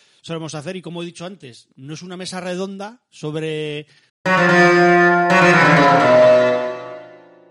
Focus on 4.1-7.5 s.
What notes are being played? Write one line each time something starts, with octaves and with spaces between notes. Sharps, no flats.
F#3
F3
F3
F#3
F3
E3
C#3
D3
C#3
C3
B2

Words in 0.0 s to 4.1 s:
solemos hacer. Y como he dicho antes, no es una mesa redonda sobre